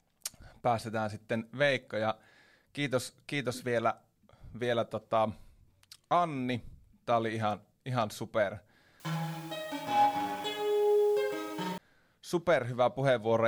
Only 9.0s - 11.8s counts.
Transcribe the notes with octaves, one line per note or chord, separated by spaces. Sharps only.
D#3
D#5
C#4
A2
F#2
G#4
C5
D#4
F3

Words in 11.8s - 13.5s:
superhyvä puheenvuoro.